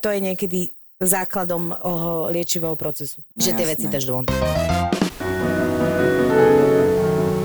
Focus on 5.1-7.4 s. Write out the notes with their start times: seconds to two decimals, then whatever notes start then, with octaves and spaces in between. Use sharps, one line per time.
5.20 F#2 F#4
5.40 E3 B3 D#4
5.59 F#2
5.79 E3 B3 D#4
5.99 C#3 F#4
6.19 F#3 B3 D#4
6.30 A4
6.38 C#3 G#4
6.58 F#3 B3 D#4 A4
6.78 F#2
6.97 D#3 F#3
7.18 F#2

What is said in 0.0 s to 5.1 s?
to je niekedy základom oho liečivého procesu, No že tie veci dáš von.